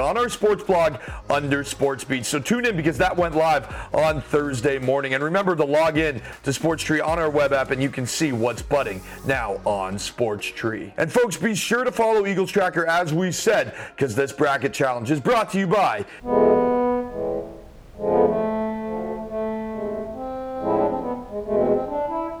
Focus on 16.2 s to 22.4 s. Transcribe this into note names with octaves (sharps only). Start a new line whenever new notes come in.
F2 C3 G#3 B3
A2 E3 G#3
F2 D3 F3 G#3
B3
A3
D2 D3 F3
A3
E2 C3 G#3
C4
A2 F3 G#3
E4
D4
C4
B3
G#3
E2 B2 G#3 A3
C4
C4
D4
E4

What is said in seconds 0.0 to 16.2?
on our sports blog under Sports Beat. So tune in because that went live on Thursday morning. And remember to log in to Sports Tree on our web app and you can see what's budding now on Sports Tree. And folks, be sure to follow Eagles Tracker as we said, because this bracket challenge is brought to you by